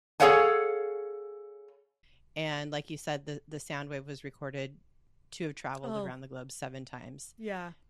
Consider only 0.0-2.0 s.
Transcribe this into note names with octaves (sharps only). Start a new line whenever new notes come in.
G#4 A4 C#5 F5 F#5 G#5